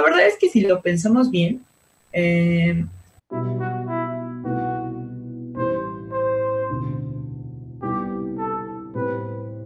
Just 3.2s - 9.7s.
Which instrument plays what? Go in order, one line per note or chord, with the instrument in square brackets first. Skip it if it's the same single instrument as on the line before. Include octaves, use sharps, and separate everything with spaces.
[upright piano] B1 B2 G3 [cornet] E4
[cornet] F#4
E4
[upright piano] C2 B2 A3 E4 B4 [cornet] F#4
[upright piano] A1 A2 G3 [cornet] C5
[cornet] C5
[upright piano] E1 D2 C3
[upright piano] C2 C3 G3 B3 [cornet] G4
[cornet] A4
[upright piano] A2 G3 C4 G4 C5 [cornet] B4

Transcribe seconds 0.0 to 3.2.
verdad es que si lo pensamos bien, eh,